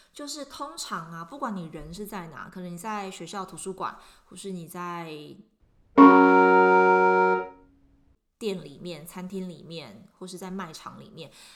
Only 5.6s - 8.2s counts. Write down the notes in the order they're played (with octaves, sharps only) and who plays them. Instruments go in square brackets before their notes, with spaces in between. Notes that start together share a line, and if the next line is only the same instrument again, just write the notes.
[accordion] F#3 A#4 [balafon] C#4 C#6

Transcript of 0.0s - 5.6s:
就是通常啊，不管你人是在哪，可能你在学校图书馆，或是你在